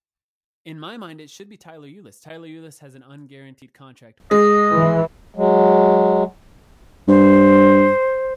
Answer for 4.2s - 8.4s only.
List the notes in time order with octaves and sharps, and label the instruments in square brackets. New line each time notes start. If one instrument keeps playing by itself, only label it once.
[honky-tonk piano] G#3 [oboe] D#5
[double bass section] E3
[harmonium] F#3 G#3
[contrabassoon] G2 [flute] C5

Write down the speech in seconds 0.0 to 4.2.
in my mind, it should be Tyler Ulis. Tyler Ulis has an unguaranteed contract.